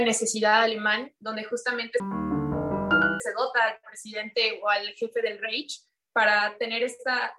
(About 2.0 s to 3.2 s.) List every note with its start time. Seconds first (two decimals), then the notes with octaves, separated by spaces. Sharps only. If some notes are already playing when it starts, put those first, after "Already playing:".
Already playing: G3
2.11 D#2
2.31 D3
2.51 F1
2.71 G3
2.91 E3 F6
3.02 F#6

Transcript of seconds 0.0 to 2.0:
necesidad alemán, donde justamente